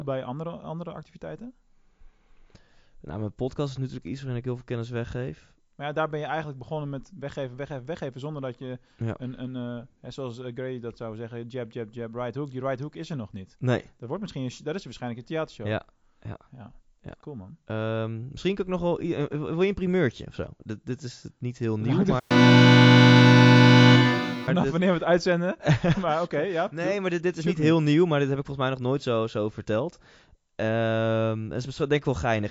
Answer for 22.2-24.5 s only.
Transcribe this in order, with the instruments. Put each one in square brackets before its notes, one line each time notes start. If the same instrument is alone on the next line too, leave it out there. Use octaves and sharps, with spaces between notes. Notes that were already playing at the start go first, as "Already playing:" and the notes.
[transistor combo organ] B2 F3 B3 D4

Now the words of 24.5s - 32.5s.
vanaf dit- wanneer we het uitzenden. maar oké, ja. Nee, maar dit, dit is niet heel nieuw, maar dit heb ik volgens mij nog nooit zo, zo verteld. Dat is denk ik wel geinig.